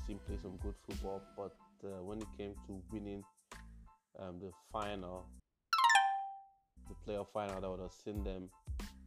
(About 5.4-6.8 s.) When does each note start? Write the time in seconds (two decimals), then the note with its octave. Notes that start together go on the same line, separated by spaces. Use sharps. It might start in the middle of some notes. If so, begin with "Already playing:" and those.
5.73 E6
5.78 C6
5.84 A#5
5.89 A6
5.95 G5